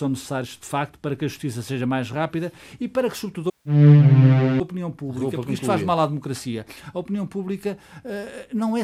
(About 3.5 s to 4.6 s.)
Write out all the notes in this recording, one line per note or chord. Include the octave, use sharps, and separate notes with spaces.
D3
C3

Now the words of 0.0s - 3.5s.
são necessários, de facto, para que a Justiça seja mais rápida e para que, sobretudo,